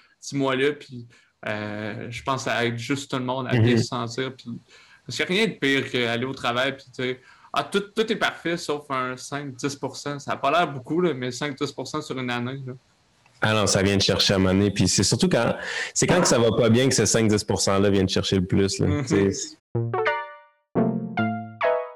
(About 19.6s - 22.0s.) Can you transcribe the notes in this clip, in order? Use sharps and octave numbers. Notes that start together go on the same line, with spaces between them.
A#2
F#4 A4
D5 A#5 D6 F#6 A6 C7
C3 F3 F#3 A3 A#3
A2 F5
B4 D#5 E5 G#5 A#5 C#6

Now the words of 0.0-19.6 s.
dis-moi là, puis euh, je pense à être juste tout le monde à bien mhm. se sentir. Puis, parce qu'il n'y a rien de pire qu'aller au travail puis dire Ah, tout, tout est parfait sauf un 5-10%. Ça n'a pas l'air beaucoup, là, mais 5-10% sur une année. Là. Ah non, ça vient de chercher à monnaie. Puis c'est surtout quand c'est quand que ça va pas bien que ces 5-10%-là viennent chercher le plus. Là. Mm-hmm.